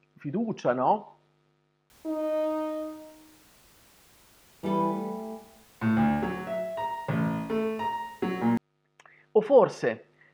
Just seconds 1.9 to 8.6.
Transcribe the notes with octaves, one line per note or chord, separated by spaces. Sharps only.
D#4
E3 G3 B3 G4 A4 G#5 B5
A3
A2
D2
F#3
E5
A#5
A1
A3
A#5
F#3
A#2